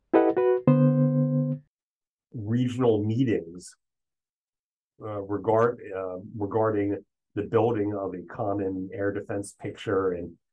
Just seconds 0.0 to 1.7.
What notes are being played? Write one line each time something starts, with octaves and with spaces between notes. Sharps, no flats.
E4 G4 A4 B4 D#5 F#5
F#4 B4
D3 B3 C5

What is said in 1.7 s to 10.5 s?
regional meetings uh, regard uh, regarding the building of a common air defense picture and